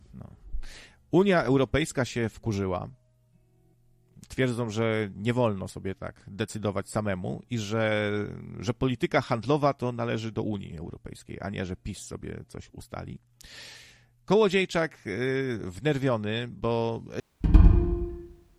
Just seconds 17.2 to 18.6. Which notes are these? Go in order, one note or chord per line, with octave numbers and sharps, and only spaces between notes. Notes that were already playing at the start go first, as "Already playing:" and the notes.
D#4
E4
F4